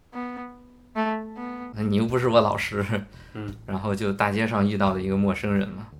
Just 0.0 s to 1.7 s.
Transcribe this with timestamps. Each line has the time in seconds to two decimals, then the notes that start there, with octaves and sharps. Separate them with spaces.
0.14 B3
0.96 A3
1.38 B3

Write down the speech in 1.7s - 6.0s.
那你又不是我老师，嗯，然后就大街上遇到了一个陌生人嘛。